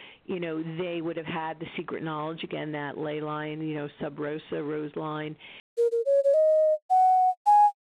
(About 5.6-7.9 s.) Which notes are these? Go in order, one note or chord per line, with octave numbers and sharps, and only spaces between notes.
A#4
A#4
C#5
C#5
D#5
F#5
G#5